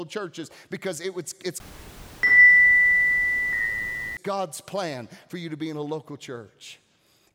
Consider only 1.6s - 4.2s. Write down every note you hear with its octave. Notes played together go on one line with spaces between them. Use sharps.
B6
A#6